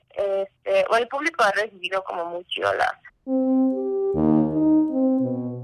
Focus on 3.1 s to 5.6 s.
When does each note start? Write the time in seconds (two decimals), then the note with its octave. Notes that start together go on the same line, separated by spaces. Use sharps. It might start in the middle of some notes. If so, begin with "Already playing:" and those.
3.28 C4
3.73 G4
4.14 D#2
4.53 D#4
4.91 C4
5.21 B2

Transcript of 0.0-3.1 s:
este, bueno, el público ha recibido como mucho las